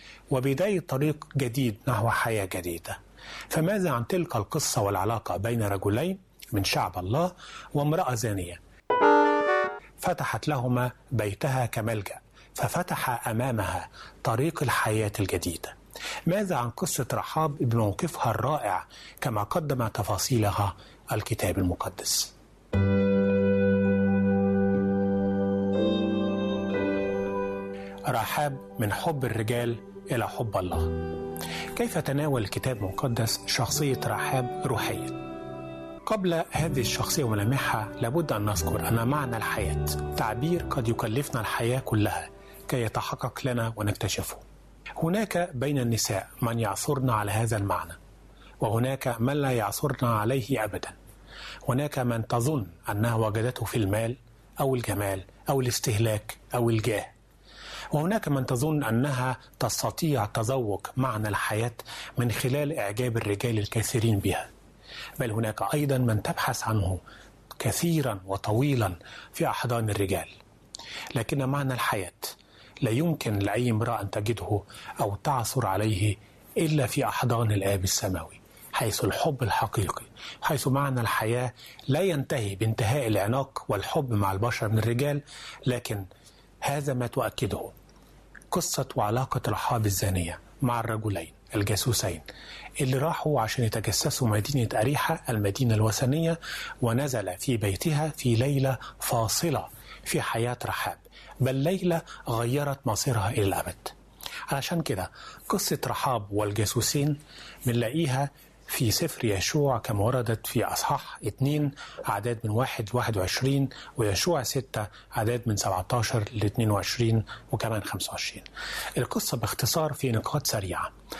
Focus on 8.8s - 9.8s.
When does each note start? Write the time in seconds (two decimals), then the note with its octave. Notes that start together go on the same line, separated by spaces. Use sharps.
8.90 B4
9.01 D4 G#4 A#4
9.24 D5
9.47 F#4